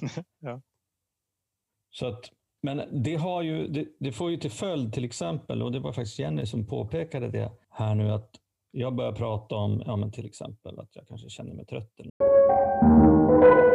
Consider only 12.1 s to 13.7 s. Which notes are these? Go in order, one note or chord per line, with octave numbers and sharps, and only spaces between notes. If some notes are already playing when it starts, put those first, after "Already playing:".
C#5
G5
D#2
D#3
B4
B4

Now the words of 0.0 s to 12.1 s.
ja. Så att, men det, har ju, det, det, får ju till följd till exempel, och det var faktiskt Jenny som påpekade det här nu, att jag börjar prata om ja, men till exempel att jag kanske känner mig trött eller